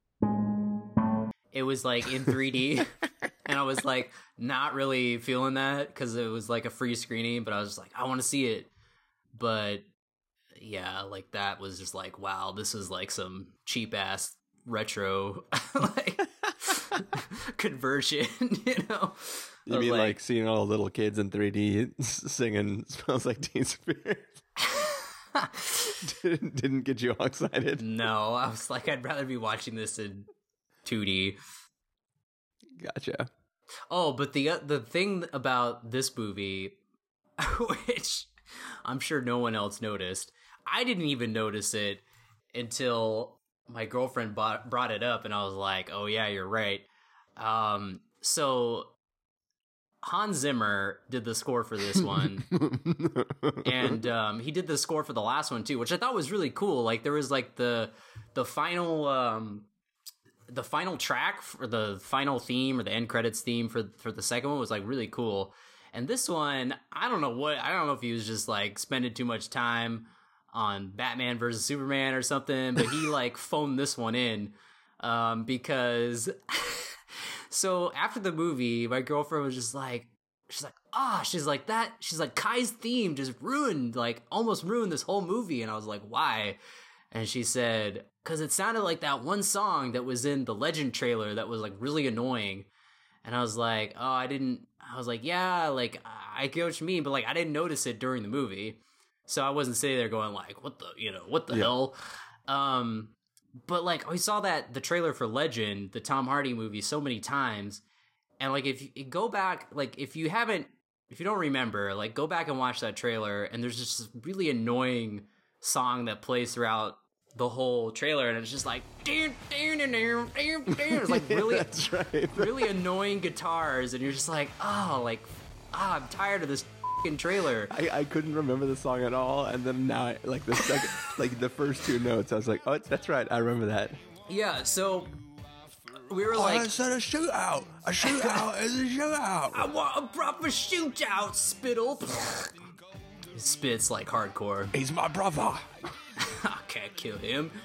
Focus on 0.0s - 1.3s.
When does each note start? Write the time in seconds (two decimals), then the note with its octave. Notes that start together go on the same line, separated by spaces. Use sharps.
0.22 A2 G#3
0.96 A2 A3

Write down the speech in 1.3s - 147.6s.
it was like in 3D and I was like not really feeling that cuz it was like a free screening, but I was just like I want to see it. But yeah, like that was just like wow, this is like some cheap ass retro like conversion, you know. You mean like, seeing all the little kids in 3D singing "Smells Like Teen Spirit"? didn't, didn't get you all excited? No, I was like, I'd rather be watching this in 2D. Gotcha. Oh, but the the thing about this movie, which I'm sure no one else noticed, I didn't even notice it until my girlfriend bought, brought it up, and I was like, "Oh yeah, you're right." Um, so Hans Zimmer did the score for this one, and um, he did the score for the last one too, which I thought was really cool. Like there was like the the final um, the final track for the final theme or the end credits theme for for the second one was like really cool. And this one, I don't know what I don't know if he was just like spending too much time on Batman versus Superman or something, but he like phoned this one in um, because so after the movie, my girlfriend was just like, she's like, ah, oh, she's like that. She's like Kai's theme just ruined, like almost ruined this whole movie, and I was like, why? And she said, because it sounded like that one song that was in the Legend trailer that was like really annoying. And I was like, oh, I didn't. I was like, yeah, like I get what you mean, but like I didn't notice it during the movie, so I wasn't sitting there going like, what the, you know, what the yeah. hell. Um, but like we saw that the trailer for Legend, the Tom Hardy movie, so many times, and like if you go back, like if you haven't, if you don't remember, like go back and watch that trailer, and there's just this really annoying song that plays throughout the whole trailer, and it's just like, it's like really, That's right. really annoying guitars, and you're just like, oh, like, ah, oh, I'm tired of this trailer. I, I couldn't remember the song at all, and then now, I, like the second, like the first two notes, I was like, oh, that's right, I remember that. Yeah, so we were oh, like, I said a shootout. A shootout is a shootout. I want a proper shootout, Spittle. Spits like hardcore. He's my brother. I can't kill him.